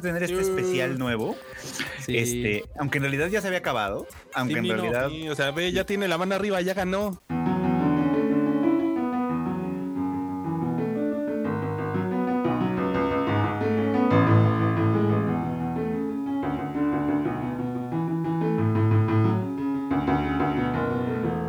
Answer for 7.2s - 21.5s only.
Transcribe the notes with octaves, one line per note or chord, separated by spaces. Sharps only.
E2
F#3
E2
D3
C#4
A3
D3
C#4
E4
E4
B3
B3
E2
F#3
C#3
C#3
F#2
F#2
F#2
E3
B2
A3
D4
D4
A3
G#1
G#1
G#1
F#3
B3
B3
B1
F#3
C#2
C#2
C#2
G#2
G#2
A3
C#4
B3
A1
A2
A1
A1
A2
G#3
A1
E2
B2
E2
A3
C#3
C#3
C#4
D2
D2
D3
D2
D2
B1
B2
B2
B2
E3
E3
E3
A3
A2
A2
A2
A2
F#3
C#3
C#3
C#3
D2
D2
C#3
D2
B2
F#1
B2
A3
E1